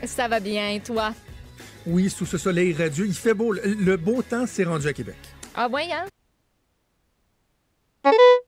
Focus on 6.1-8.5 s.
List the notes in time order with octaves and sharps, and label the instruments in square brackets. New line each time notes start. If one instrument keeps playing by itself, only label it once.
[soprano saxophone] C#4
A4
B4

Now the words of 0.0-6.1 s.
Ça va bien, toi? Oui, sous ce soleil radieux, il fait beau. Le- beau temps s'est rendu à Québec. Ah ouais, hein?